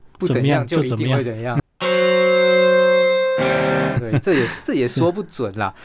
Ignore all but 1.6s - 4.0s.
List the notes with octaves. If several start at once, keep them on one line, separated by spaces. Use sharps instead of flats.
F#3 C5
D#2 C3 G3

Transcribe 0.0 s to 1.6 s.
不怎样，就一定会怎样。